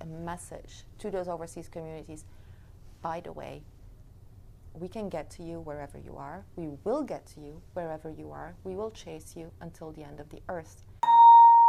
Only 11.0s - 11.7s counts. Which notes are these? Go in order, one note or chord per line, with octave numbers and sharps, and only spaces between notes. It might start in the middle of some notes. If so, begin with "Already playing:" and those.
A#5